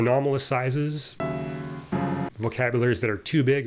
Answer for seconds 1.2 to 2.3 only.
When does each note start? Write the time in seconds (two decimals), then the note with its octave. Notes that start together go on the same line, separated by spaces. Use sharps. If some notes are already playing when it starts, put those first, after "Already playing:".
Already playing: D#2 C#3 F#3 E5
1.92 G1 F#2 C#3 F3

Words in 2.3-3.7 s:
vocabularies that are too big